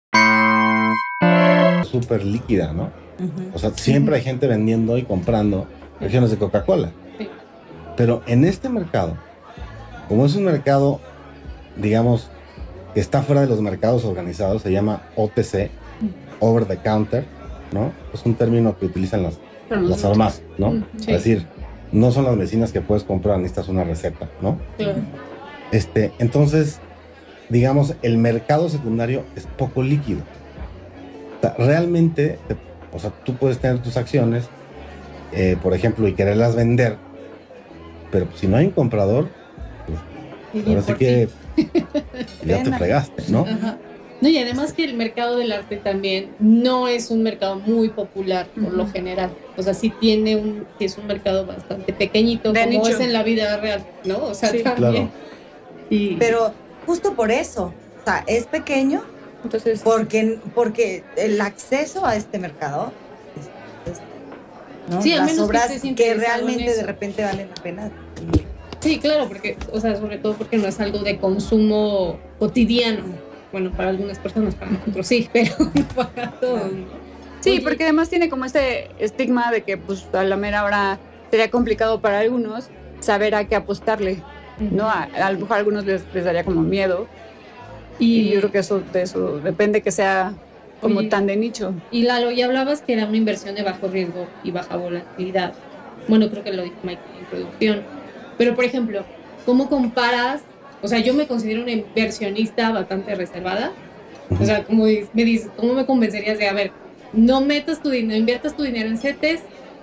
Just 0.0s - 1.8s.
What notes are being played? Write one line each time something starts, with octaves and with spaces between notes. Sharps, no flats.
A2 B5 C6 G6 C#7
F3 D4 C#5 E5 C6